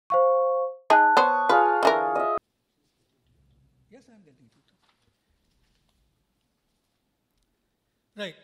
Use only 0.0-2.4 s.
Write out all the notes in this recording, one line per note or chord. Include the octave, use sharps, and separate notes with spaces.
C5 F5 C#6
D#4 G#4 D#5 A5 F#6
B3 C5 C#5 C#6 D#6
F4 G#4 B4 F5
D3 E3 A#4
D#5 E5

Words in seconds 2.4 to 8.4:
Yes, I am getting it. Right.